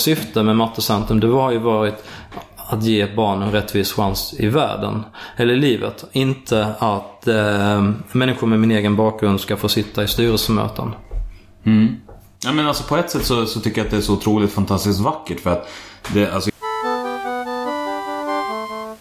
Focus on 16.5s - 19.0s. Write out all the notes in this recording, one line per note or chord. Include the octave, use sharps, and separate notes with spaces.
A4 B5
B3 A5
G4 G5
B3 F#5
B3 A5
D4 B5
G4
D4
G4 C6
A3
A3